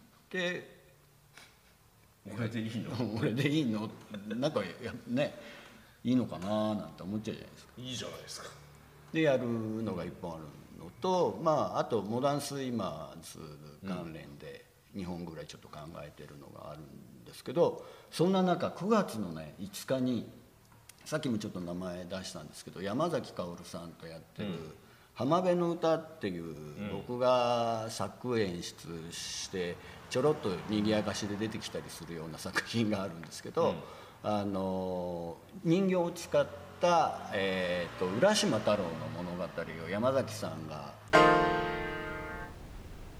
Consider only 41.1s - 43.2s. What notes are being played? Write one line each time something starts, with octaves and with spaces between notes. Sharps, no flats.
D#3 F3 A3 D#4 F4 C5